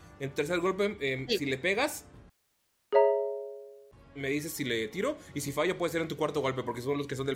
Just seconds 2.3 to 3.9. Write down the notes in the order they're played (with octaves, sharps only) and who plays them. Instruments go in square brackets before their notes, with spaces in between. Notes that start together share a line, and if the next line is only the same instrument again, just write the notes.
[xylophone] G#4 C#5 E5 A#5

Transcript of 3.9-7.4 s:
me dices si le tiro. Y si fallo, puede ser en tu cuarto golpe, porque son los que son del,